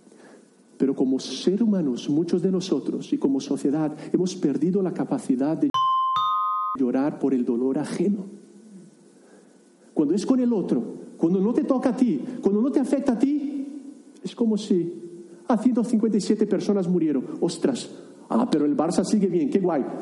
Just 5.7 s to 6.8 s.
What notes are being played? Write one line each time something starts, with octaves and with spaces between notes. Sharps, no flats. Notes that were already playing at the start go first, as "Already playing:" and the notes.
C6
D#6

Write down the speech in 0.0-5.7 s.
Pero como seres humanos, muchos de nosotros y como sociedad, hemos perdido la capacidad de